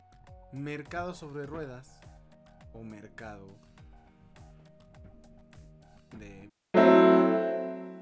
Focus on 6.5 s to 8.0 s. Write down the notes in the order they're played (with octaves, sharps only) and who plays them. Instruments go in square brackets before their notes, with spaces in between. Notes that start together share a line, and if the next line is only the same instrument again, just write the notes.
[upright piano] F#3 A3 C4 E4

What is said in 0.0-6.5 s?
mercado sobre ruedas. O mercado. De.